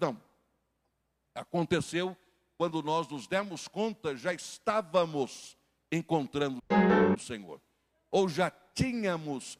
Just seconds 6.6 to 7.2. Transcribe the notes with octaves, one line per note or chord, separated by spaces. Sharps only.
F#3 G#3 G#4
G2 A3 A4